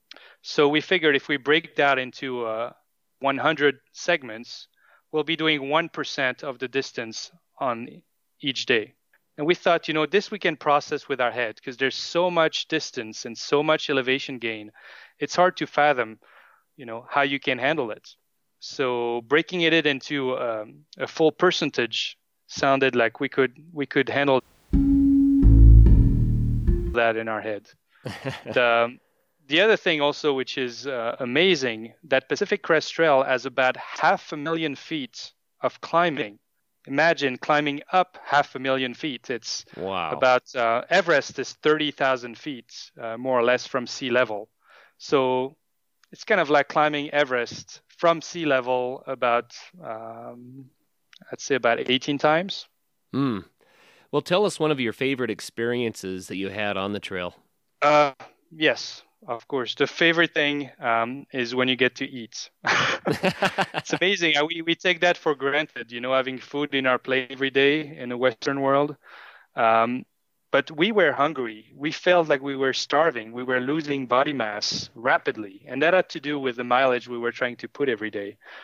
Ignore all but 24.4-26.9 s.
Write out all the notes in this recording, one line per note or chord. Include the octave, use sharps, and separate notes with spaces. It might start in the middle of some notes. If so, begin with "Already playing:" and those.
C#4
A1
D#1
F4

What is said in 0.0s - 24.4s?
So we figured if we break that into uh, 100 segments, we'll be doing 1% of the distance on each day. And we thought, you know, this we can process with our head because there's so much distance and so much elevation gain. It's hard to fathom, you know, how you can handle it. So breaking it into um, a full percentage sounded like we could we could handle